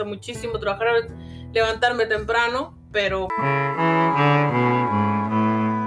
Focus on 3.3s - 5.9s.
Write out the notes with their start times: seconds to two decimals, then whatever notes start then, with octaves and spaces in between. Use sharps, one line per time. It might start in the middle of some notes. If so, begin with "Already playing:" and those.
Already playing: E4 A4 E5
3.39 C#3
3.76 E3 F#3 C#4 E4 G#4
4.15 D3
4.52 B2 A3 C#4 E4
4.91 G#2
5.28 A2 B3 E4 B4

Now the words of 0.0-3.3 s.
muchísimo trabajar, levantarme temprano, pero